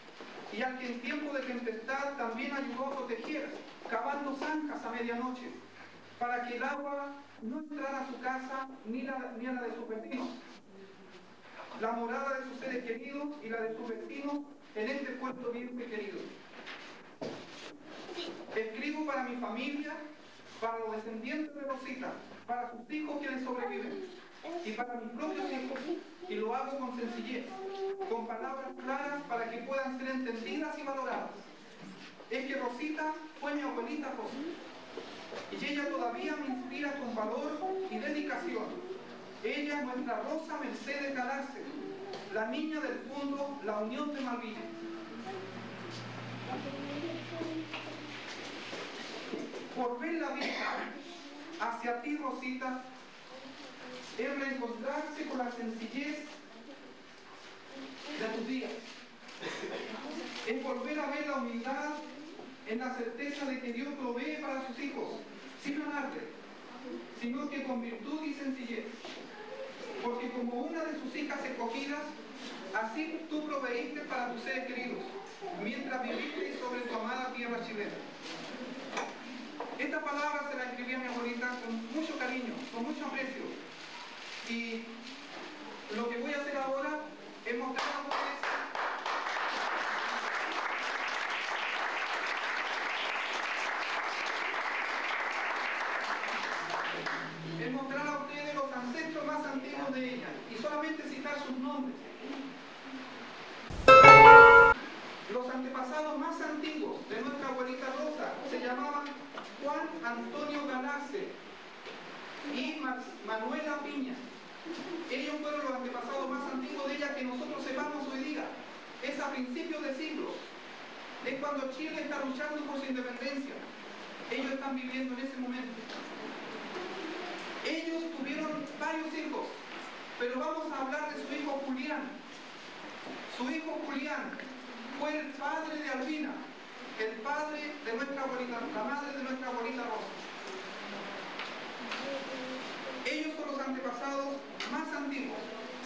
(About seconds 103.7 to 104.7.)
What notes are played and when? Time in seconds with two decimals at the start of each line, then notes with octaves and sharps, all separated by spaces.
103.88 C5 E6
104.03 C#3 A4 C#5 A5
104.25 A#4 B5 D6 F6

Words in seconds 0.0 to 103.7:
y al que en tiempo de tempestad también ayudó a proteger, cavando zanjas a medianoche, para que el agua no entrara a su casa ni, a la de sus vecinos. La morada de sus seres queridos y la de sus vecinos en este puerto bien querido. Escribo para mi familia, para los descendientes de Rosita, para sus hijos quienes sobreviven y para mis propios hijos, y lo hago con sencillez, con palabras claras para que puedan ser entendidas y valoradas. Es que Rosita fue mi abuelita Rosa, y ella todavía me inspira con valor y dedicación. Ella es nuestra Rosa Mercedes Galarce, la niña del fondo, la unión de Malvilla. Por ver la vista hacia ti, Rosita, es reencontrarse con la sencillez de tus días. Es volver a ver la humildad en la certeza de que Dios provee para sus hijos, sin amarle, sino que con virtud y sencillez. Porque como una de sus hijas escogidas, así tú proveíste para tus seres queridos, mientras viviste sobre tu amada tierra chilena. Esta palabra se la escribí a mi abuelita con mucho cariño, con mucho aprecio, y lo que